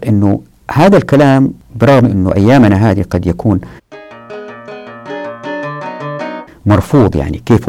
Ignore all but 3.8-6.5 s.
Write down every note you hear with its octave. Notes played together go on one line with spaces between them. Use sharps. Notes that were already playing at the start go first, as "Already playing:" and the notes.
D#4 G#4
A#2
G#3 B3
A#2
G#3 B3
A#2
F#3 D4 G#4
A#2
F#3 D4 G#4
D3
F#3 B3 D#4
D3
F#3 B3 D#4